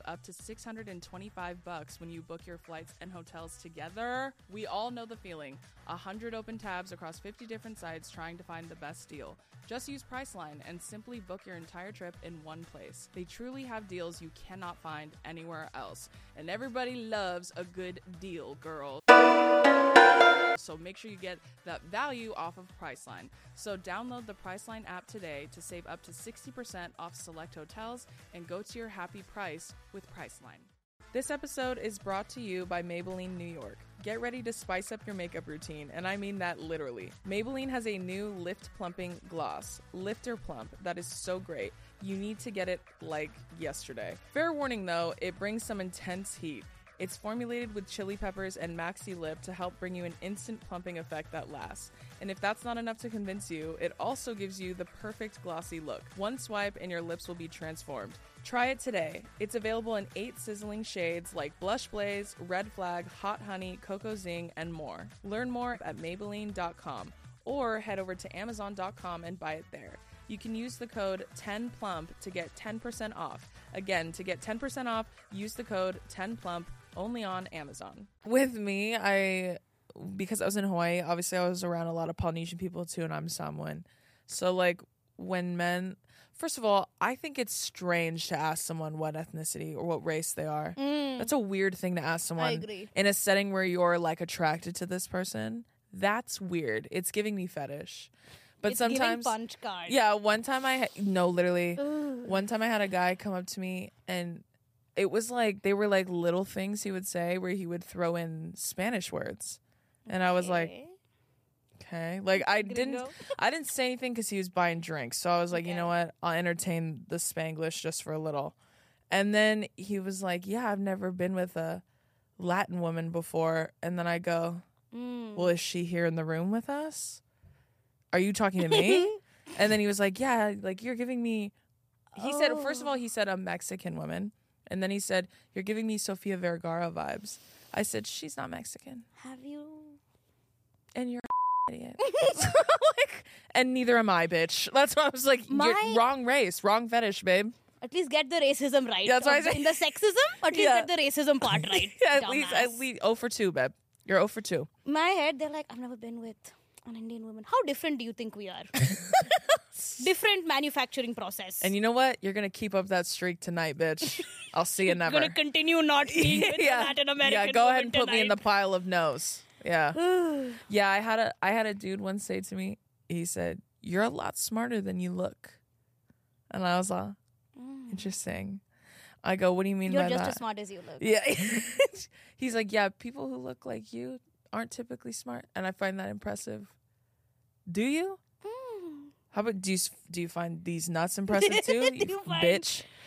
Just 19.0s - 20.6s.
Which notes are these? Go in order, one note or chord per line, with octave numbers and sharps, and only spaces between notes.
B3 E4 B4 D5
C#4 F4
F4 A#4 B4 G5
F5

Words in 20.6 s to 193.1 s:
So make sure you get that value off of Priceline. So download the Priceline app today to save up to 60% off select hotels and go to your happy price with Priceline. This episode is brought to you by Maybelline New York. Get ready to spice up your makeup routine, and I mean that literally. Maybelline has a new lift plumping gloss, Lifter Plump, that is so great. You need to get it like yesterday. Fair warning though, it brings some intense heat. It's formulated with chili peppers and maxi lip to help bring you an instant plumping effect that lasts. And if that's not enough to convince you, it also gives you the perfect glossy look. One swipe and your lips will be transformed. Try it today. It's available in eight sizzling shades like Blush Blaze, Red Flag, Hot Honey, Cocoa Zing, and more. Learn more at Maybelline.com or head over to Amazon.com and buy it there. You can use the code 10plump to get 10% off. Again, to get 10% off, use the code 10plump only on Amazon. With me, I because I was in Hawaii, obviously I was around a lot of Polynesian people too and I'm Samoan. So like when men first of all, I think it's strange to ask someone what ethnicity or what race they are. Mm. That's a weird thing to ask someone in a setting where you're like attracted to this person. That's weird. It's giving me fetish. But It's sometimes punch card. yeah, one time I ha- no, literally, one time I had a guy come up to me and it was like they were like little things he would say where he would throw in Spanish words, and I was like, Okay. like I didn't, I didn't say anything because he was buying drinks, so I was like, you know what, I'll entertain the Spanglish just for a little, and then he was like, yeah, I've never been with a Latin woman before, and then I go, Mm. well, is she here in the room with us? Are you talking to me? and then he was like, yeah, like you're giving me. He said, first of all, he said a Mexican woman. And then he said, You're giving me Sofia Vergara vibes. I said, She's not Mexican. Have you? And you're an idiot. like, and neither am I, bitch. That's why I was like, My- You're wrong race, wrong fetish, babe. At least get the racism right. That's why I say. In the sexism, at least Yeah. get the racism part right. Yeah, at least, at dumbass. least, oh for 2, babe. You're 0 for 2. my head, they're like, I've never been with an Indian woman. How different do you think we are? Different manufacturing process. And you know what? You're going to keep up that streak tonight, bitch. I'll see you never. gonna continue not being a Latin American. Yeah, go ahead and put me in the pile of no's. Yeah. yeah, I had a I had a dude once say to me, he said, You're a lot smarter than you look. And I was like, interesting. I go, What do you mean Mm. You're by just as smart as you look. Yeah. He's like, Yeah, people who look like you aren't typically smart. And I find that impressive. Do you? How about do you do you find these nuts impressive too, you find- bitch?